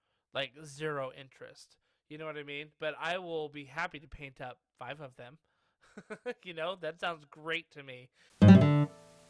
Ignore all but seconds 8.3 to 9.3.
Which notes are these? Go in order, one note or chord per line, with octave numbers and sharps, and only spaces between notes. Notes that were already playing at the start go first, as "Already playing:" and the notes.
G#2
G3
C3
D3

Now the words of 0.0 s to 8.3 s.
like zero interest. You know what I mean? But I will be happy to paint up five of them. you know, that sounds great to me.